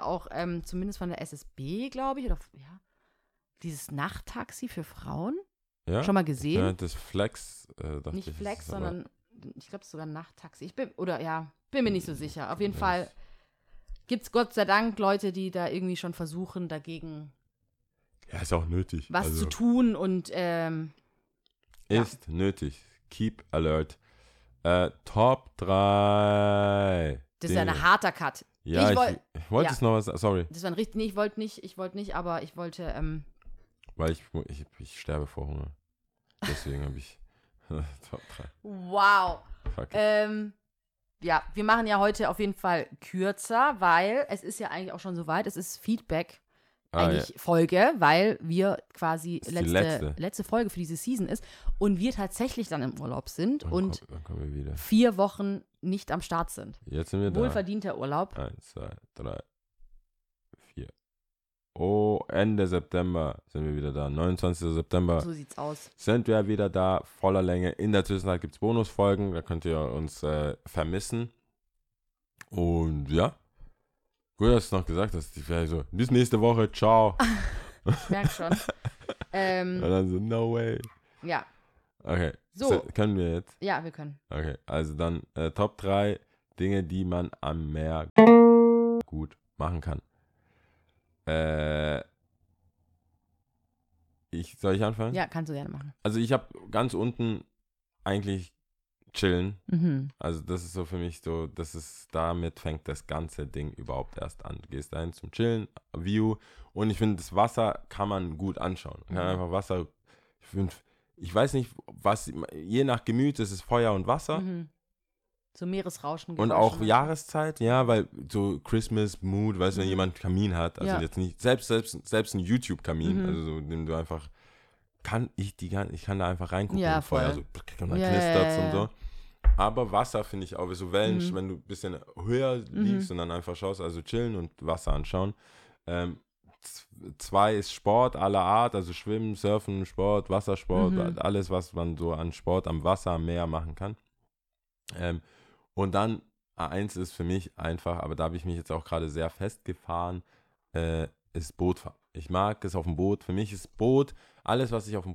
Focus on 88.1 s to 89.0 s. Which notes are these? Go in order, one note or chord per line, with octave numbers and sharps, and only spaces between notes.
A3
A#3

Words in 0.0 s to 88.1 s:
auch, ähm, zumindest von der SSB, glaube ich, oder ja, dieses Nachttaxi für Frauen. Ja? Schon mal gesehen? Ja, das Flex. Äh, dachte nicht ich, Flex, ist sondern ich glaube, es ist sogar ein Nachttaxi. Ich bin, oder ja, bin mir nicht so sicher. Auf jeden Fall gibt es Gott sei Dank Leute, die da irgendwie schon versuchen, dagegen Ja, ist auch nötig. was also, zu tun und ähm, ja. Ist nötig. Keep alert. Äh, Top 3. das ist ja ein harter Cut. Ja, ich woll- ich wollte ja. es noch was. Sorry, Das war ein richtig, nee, ich wollte nicht, ich wollte nicht, aber ich wollte, ähm, weil ich, ich, ich sterbe vor Hunger. Deswegen habe ich Top 3. wow. Fuck. Ähm, ja, wir machen ja heute auf jeden Fall kürzer, weil es ist ja eigentlich auch schon soweit. Es ist Feedback Ah, eigentlich Folge, weil wir quasi letzte, letzte. letzte. Folge für diese Season ist und wir tatsächlich dann im Urlaub sind Dann und komm, dann kommen wir wieder. vier Wochen nicht am Start sind. Jetzt sind wir da. Wohlverdienter Urlaub. Eins, zwei, drei. Oh, Ende September sind wir wieder da. 29. September So sieht's aus. sind wir wieder da, voller Länge. In der Zwischenzeit gibt es Bonusfolgen, da könnt ihr uns äh, vermissen. Und ja, gut, dass du es noch gesagt hast. Ich wäre so, bis nächste Woche, ciao. Ich merke schon. Und ähm, dann so, no way. ja, Okay, So. Se- können wir jetzt? ja, wir können. Okay, also dann äh, Top 3 Dinge, die man am Meer